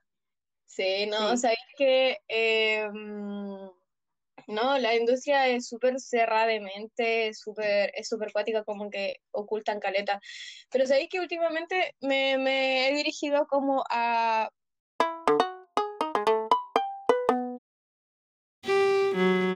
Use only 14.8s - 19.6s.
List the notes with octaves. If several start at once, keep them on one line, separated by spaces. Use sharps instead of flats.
E4
D3
F#4
G#4
D#4
G#3
A3
B5
G5
B4
B3
G4
F#3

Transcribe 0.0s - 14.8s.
Sí, no, Sí. sabéis que. eh, mm, no, la industria es súper cerrada de mente, es súper, es súper cuática, como que ocultan caleta. Pero sabéis que últimamente me, me he dirigido como a